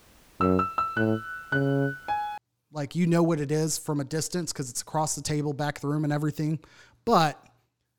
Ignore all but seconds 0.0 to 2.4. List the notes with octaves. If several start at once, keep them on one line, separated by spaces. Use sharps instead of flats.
F#2 E6
E6
E6
A2 F#6
C#3 F#6
G#5